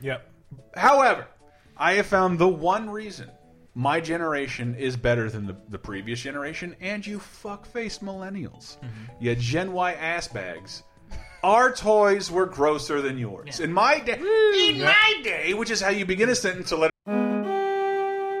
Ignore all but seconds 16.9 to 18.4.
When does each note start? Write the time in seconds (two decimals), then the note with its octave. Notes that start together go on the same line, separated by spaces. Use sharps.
17.08 G#3 B3
17.44 G4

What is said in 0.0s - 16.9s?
Yep. However, I have found the one reason my generation is better than the, the previous generation, and you fuck-faced millennials, mm-hmm. you Gen Y ass bags. Our toys were grosser than yours. In my day, in my day, which is how you begin a sentence to let